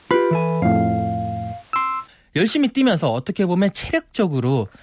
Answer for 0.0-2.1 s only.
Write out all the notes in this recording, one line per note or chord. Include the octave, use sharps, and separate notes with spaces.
F4 G4 B4 B5
E3 A4 G#5
F2 A2 F5
C6 E6